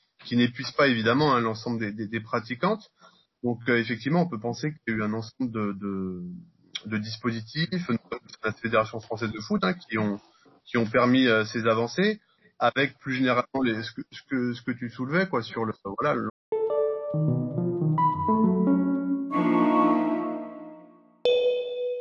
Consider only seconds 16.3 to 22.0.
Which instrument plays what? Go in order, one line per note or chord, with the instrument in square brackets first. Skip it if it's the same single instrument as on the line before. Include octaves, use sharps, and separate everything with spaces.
[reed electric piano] A4
D5
D#3
B2
F3
D#3
B5
F#2
A3
F#3
C#4
[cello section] F3 A#3 E5 [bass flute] D4 [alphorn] D#4 [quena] C#6
[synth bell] B4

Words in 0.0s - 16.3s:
qui n'épuise pas évidemment hein, l'ensemble des, des, pratiquantes. Donc euh, effectivement, on peut penser qu'il y a eu un ensemble de, de, de dispositifs, notamment la Fédération française de foot, hein, qui ont qui ont permis ces avancées, avec plus généralement ce, que, ce que ce que tu soulevais quoi sur le voilà